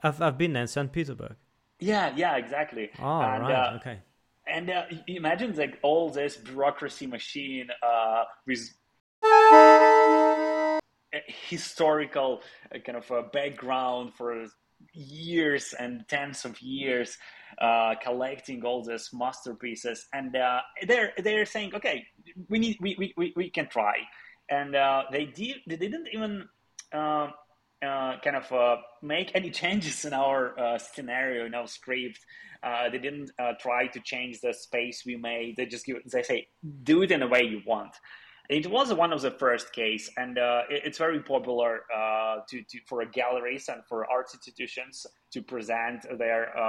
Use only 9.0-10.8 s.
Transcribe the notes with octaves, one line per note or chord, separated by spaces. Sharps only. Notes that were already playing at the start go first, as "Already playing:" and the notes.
A4 A5
G#5
A5
D#4 B5
A4 B5
D#4
D#4